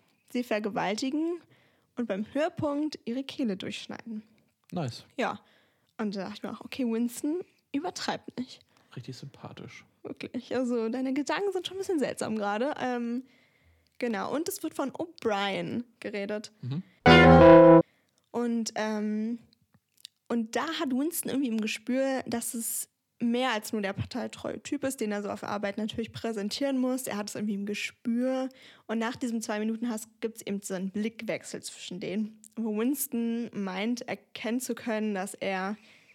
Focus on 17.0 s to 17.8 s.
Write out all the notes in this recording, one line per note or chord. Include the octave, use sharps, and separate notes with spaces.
E2 F4 B4 F#5
C4
E3 E4